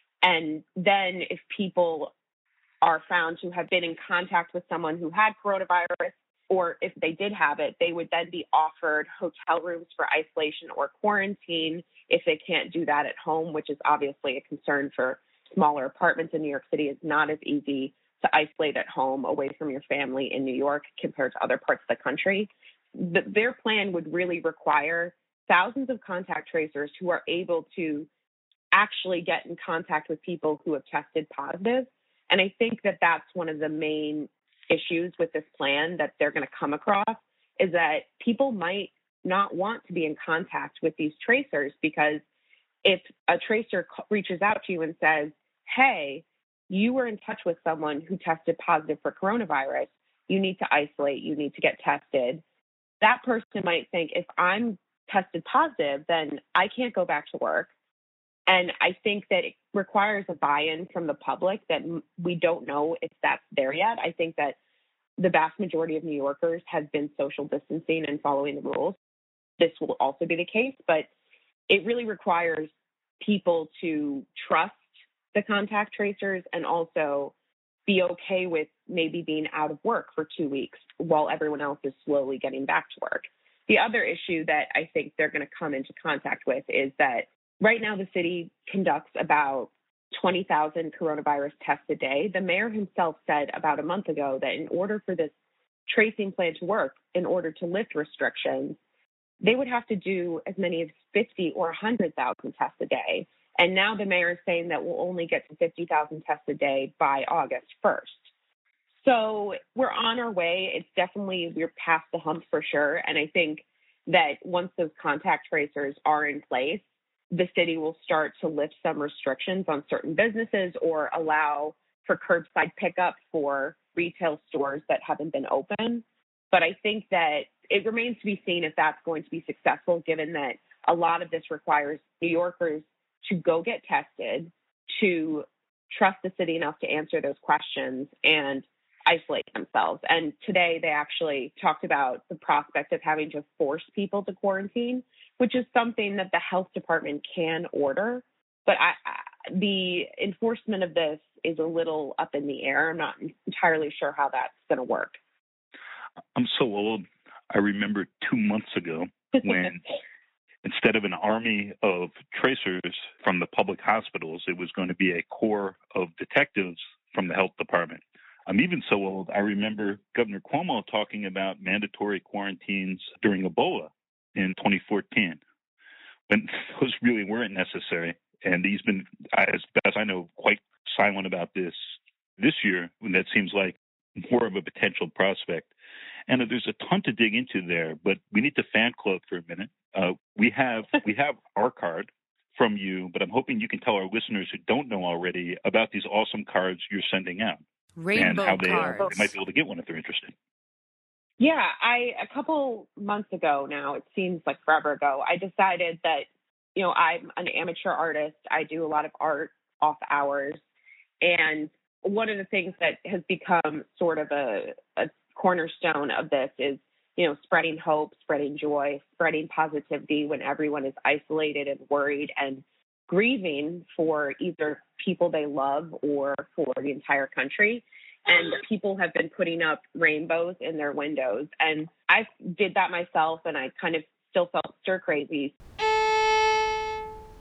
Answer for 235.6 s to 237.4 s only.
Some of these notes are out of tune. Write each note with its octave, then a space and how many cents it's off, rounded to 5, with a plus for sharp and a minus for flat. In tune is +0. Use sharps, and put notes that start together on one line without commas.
A4 -20